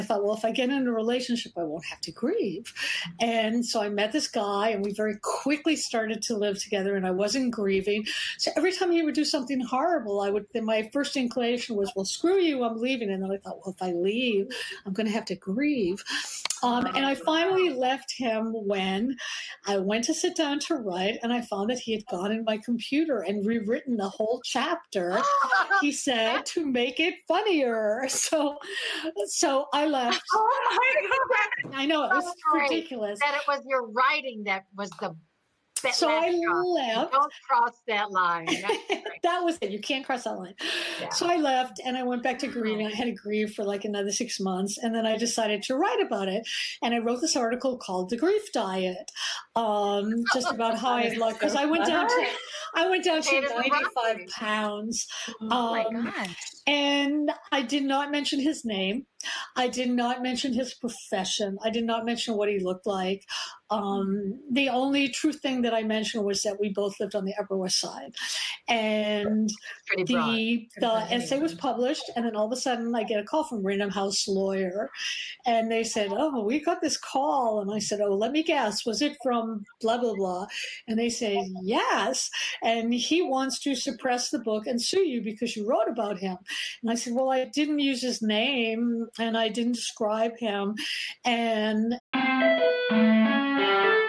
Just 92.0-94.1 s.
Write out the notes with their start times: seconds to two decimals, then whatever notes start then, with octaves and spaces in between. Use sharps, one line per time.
92.15 C4
92.42 E5
92.58 B4
92.91 A3
93.26 C#4
93.59 G3
93.83 A4